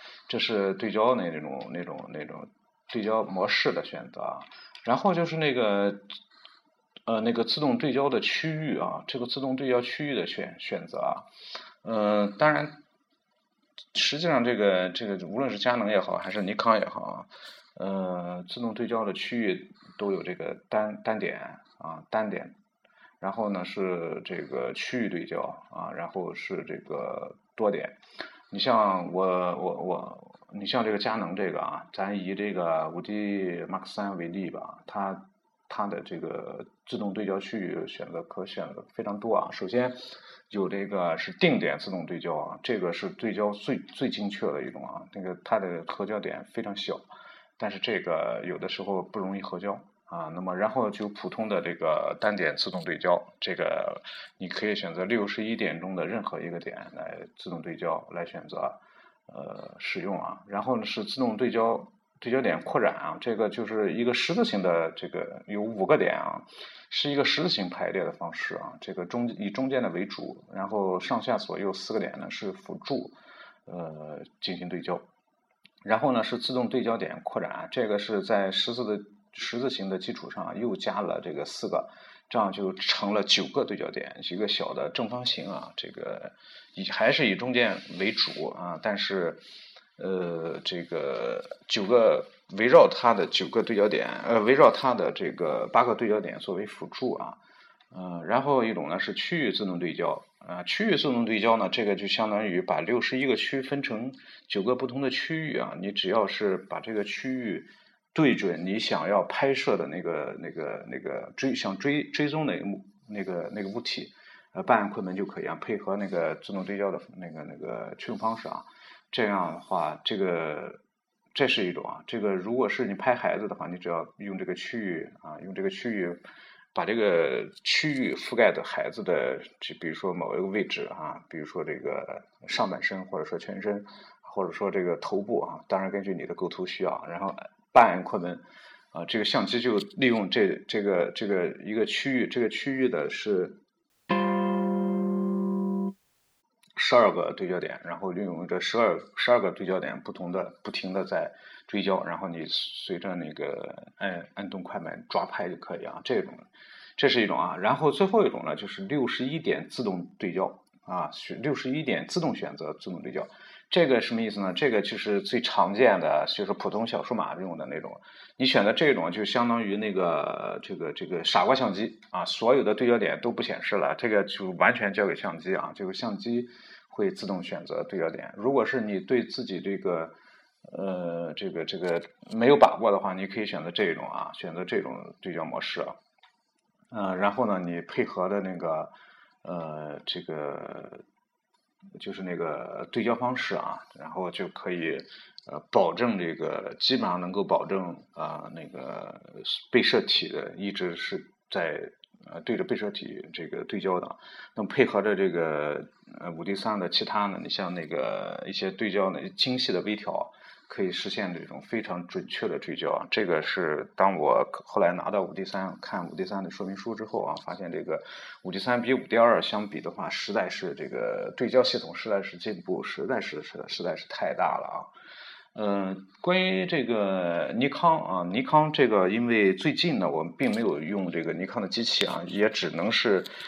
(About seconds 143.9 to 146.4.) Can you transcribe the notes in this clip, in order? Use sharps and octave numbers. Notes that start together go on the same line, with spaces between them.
G3 F4 C5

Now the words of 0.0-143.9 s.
这是对焦那那种那种那种对焦模式的选择。然后就是那个呃那个自动对焦的区域啊，这个自动对焦区域的选选择啊。呃，当然，实际上这个这个无论是佳能也好，还是尼康也好啊。呃，自动对焦的区域都有这个单单点啊，单点，然后呢是这个区域对焦啊，然后是这个多点。你像我 我我，你像这个佳能这个啊，咱以这个五 D Mark 三为例吧，它 它的这个自动对焦区域选择可选的非常多啊。首先有这个是定点自动对焦啊，这个是对焦最最精确的一种啊，那个它的合焦点非常小。但是这个有的时候不容易合焦啊，那么然后就普通的这个单点自动对焦，这个你可以选择六十一点中的任何一个点来自动对焦来选择呃使用啊，然后呢是自动对焦对焦点扩展啊，这个就是一个十字形的这个有五个点啊，是一个十字形排列的方式啊，这个中以中间的为主，然后上下左右四个点呢是辅助呃进行对焦。然后呢是自动对焦点扩展，这个是在十字的十字形的基础上又加了这个四个，这样就成了九个对焦点，一个小的正方形啊，这个以还是以中间为主啊，但是呃这个九个围绕它的九个对焦点，呃围绕它的这个八个对焦点作为辅助啊。嗯，然后一种呢是区域自动对焦，啊，区域自动对焦呢，这个就相当于把六十一个区分成九个不同的区域啊，你只要是把这个区域对准你想要拍摄的那个、那个、那个追想追追踪那个物那个那个物体，呃，半按快门就可以啊，配合那个自动对焦的那个那个驱动方式啊，这样的话，这个这是一种啊，这个如果是你拍孩子的话，你只要用这个区域啊，用这个区域。把这个区域覆盖的孩子的，就比如说某一个位置啊，比如说这个上半身，或者说全身，或者说这个头部啊，当然根据你的构图需要，然后半按快门啊，这个相机就利用这这个这个一个区域，这个区域的是